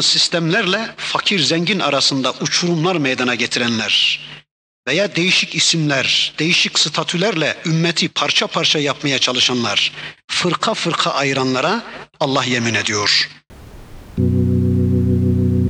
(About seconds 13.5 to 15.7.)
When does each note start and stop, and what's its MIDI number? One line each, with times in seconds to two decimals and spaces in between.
14.17 15.68 42
14.17 15.68 47